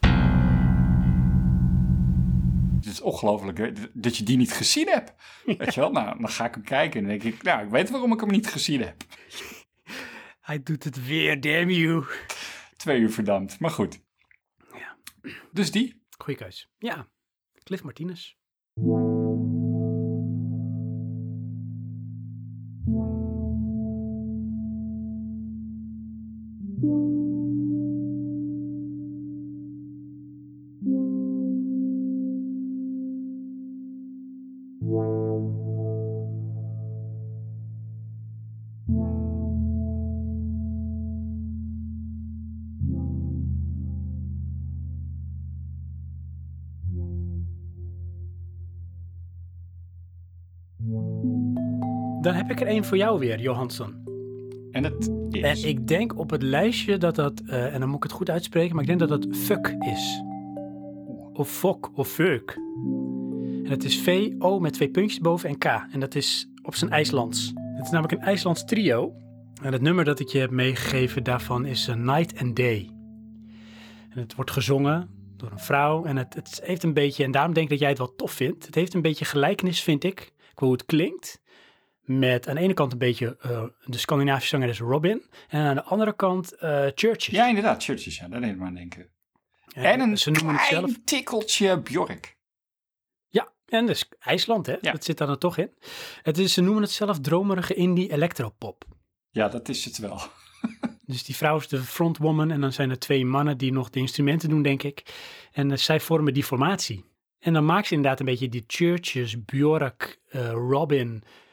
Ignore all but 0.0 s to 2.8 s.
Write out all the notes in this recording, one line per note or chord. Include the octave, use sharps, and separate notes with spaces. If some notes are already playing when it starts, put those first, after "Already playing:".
F1 B1 E2